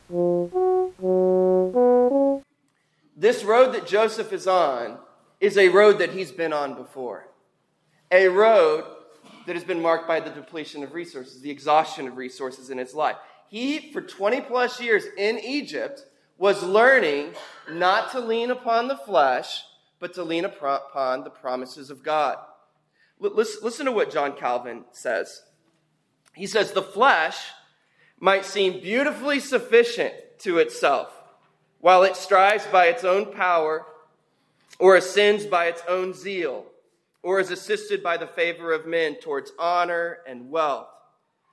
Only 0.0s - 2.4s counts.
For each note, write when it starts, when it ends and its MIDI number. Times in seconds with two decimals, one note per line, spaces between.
0.12 0.42 53
0.53 0.84 66
1.01 1.67 54
1.75 2.10 59
2.10 2.33 61